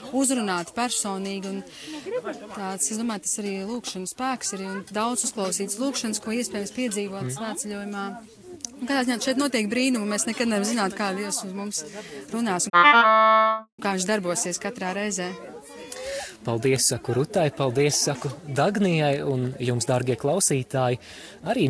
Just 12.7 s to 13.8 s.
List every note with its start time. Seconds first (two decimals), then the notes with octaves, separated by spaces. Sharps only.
12.74 F3
12.83 D4
12.93 A#3
13.03 A3